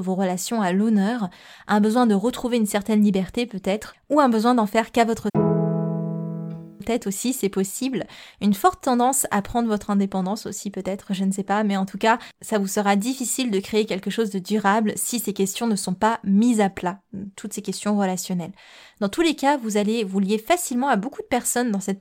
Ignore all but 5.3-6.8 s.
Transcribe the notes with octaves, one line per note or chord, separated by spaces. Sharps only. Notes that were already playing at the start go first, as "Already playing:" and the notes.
E3 G#3 A4 B4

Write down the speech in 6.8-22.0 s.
tête aussi, c'est possible, une forte tendance à prendre votre indépendance aussi peut-être, je ne sais pas, mais en tout cas, ça vous sera difficile de créer quelque chose de durable si ces questions ne sont pas mises à plat, toutes ces questions relationnelles. Dans tous les cas, vous allez vous lier facilement à beaucoup de personnes dans cette